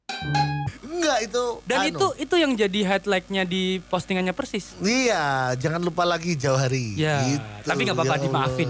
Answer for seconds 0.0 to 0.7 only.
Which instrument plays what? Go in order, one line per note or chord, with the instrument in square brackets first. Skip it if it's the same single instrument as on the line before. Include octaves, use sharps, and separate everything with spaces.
[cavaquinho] G5
[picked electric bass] D#2 D3
[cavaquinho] G#5